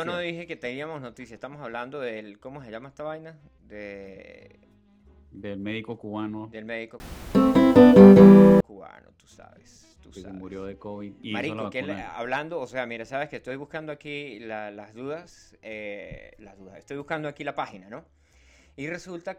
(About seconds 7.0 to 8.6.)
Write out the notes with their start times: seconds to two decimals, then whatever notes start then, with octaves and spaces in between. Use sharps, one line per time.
7.35 A3 C4
7.55 C4 E4
7.76 B3 D4
7.96 G3 B3
8.16 E3 G3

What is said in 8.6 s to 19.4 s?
cubano, tú sabes. Tú que murió de COVID. Y Marico, que hablando, o sea, mira, sabes que estoy buscando aquí las dudas, eh, las dudas, estoy buscando aquí la página, ¿no? Y resulta